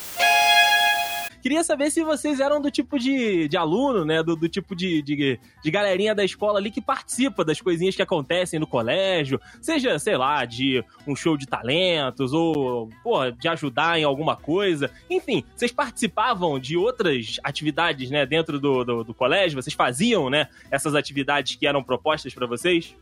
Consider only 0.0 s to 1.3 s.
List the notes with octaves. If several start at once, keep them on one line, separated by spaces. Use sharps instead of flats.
F5 G#5